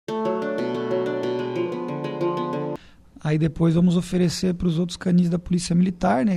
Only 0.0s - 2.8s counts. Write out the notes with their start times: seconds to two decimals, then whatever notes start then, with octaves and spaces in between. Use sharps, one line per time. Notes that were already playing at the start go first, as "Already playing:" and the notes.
0.08 A3
0.25 F#3
0.42 D4
0.58 B2
0.74 A3
0.91 F#3
1.06 D4
1.23 B2
1.39 G#3
1.56 F3
1.72 B3
1.88 D3
2.04 G#3
2.21 F3
2.37 B3
2.53 D3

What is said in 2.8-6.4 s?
Aí depois vamos oferecer para os outros canis da Polícia Militar, né?